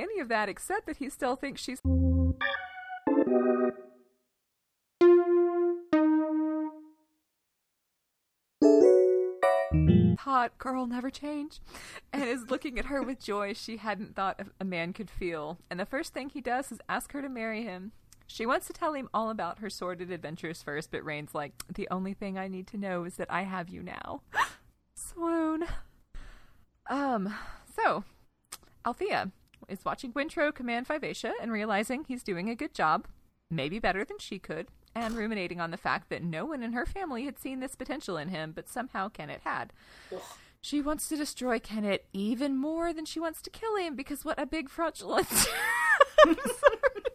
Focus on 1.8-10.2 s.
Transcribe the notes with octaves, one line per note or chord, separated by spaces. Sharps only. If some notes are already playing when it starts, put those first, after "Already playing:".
E2 C4
C#5 G5 A#5 D6 G#6 A6
F#5
C#4 D4 E4 A4 C5 A5
B3 F#4 G4 D#5
F4
D#4
D4 G#4 A4 E5
F#4 B4 C#5
C#5 E5 F#5 B5 D6 A#6
D#2 D#3
F#2 A#2 F3 G3 G#3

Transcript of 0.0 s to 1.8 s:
any of that except that he still thinks she's